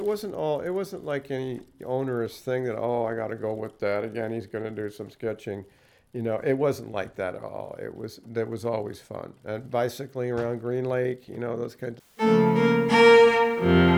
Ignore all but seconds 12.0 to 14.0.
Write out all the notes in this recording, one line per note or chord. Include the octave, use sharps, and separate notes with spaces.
C#3 F3 A3 A#3 A4
A#3 A#4
A#3 A#4
F2 C3 F3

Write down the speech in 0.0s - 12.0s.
It wasn't all it wasn't like any onerous thing that oh i got to go with that again. He's going to do some sketching you know, it wasn't like that at all. It was that was always fun and bicycling around Green Lake, you know, those kinds